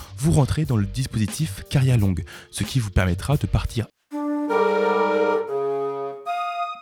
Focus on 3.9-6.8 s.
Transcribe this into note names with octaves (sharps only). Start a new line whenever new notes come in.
D4
G#2 G3 A4 A#4
C#3 G#4
F5 D#6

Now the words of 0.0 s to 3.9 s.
vous rentrez dans le dispositif carrière longue, ce qui vous permettra de partir